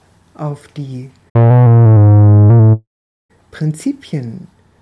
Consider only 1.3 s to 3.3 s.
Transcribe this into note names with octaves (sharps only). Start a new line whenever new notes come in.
A#2
B2
A#2
A2
G#2
A#2
A2